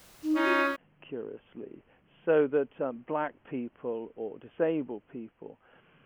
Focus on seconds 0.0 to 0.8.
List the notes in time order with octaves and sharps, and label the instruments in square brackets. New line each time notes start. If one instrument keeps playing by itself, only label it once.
[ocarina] D#4
[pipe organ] C#4 D#4 [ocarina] E4
[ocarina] F#4
F4